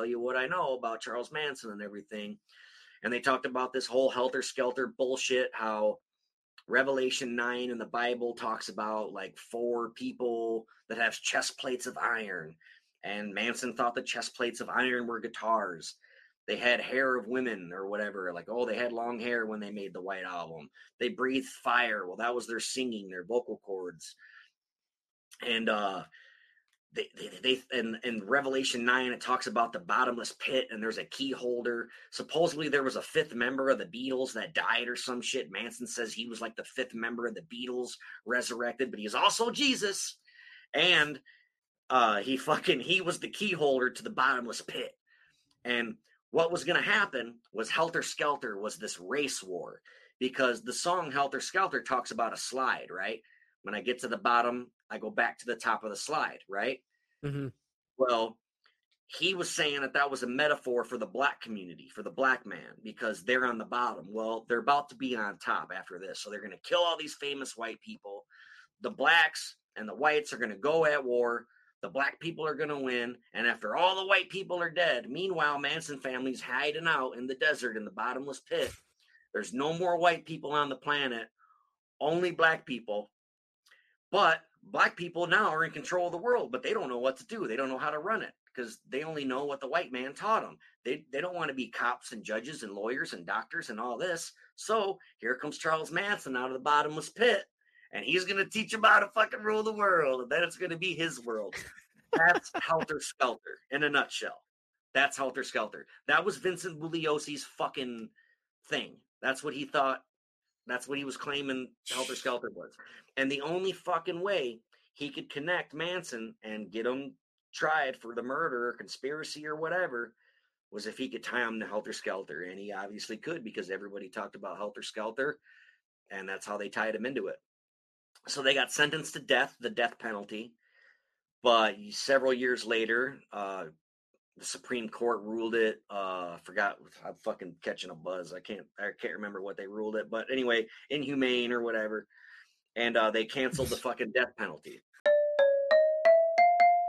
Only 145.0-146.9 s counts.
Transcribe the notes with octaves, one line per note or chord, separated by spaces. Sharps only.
D5
C#5
D#5
E5
F5
F5